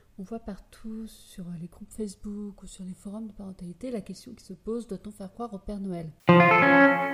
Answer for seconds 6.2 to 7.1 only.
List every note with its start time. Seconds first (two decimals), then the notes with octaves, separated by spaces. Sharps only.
6.29 F3
6.40 F4
6.51 A4
6.62 C#4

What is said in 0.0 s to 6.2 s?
on voit partout sur les groupes Facebook ou sur les forums de parentalité la question qui se pose doit-on faire croire au Père Noël?